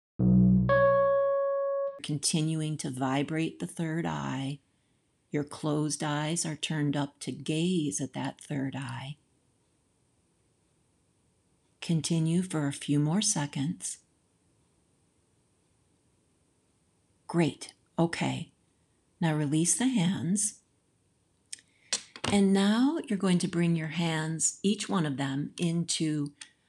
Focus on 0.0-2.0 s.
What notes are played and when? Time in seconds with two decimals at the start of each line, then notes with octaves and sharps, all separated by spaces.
0.19 B1
0.69 C#5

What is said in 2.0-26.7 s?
continuing to vibrate the third eye. Your closed eyes are turned up to gaze at that third eye. Continue for a few more seconds. Great. Okay. Now release the hands. And now you're going to bring your hands, each one of them, into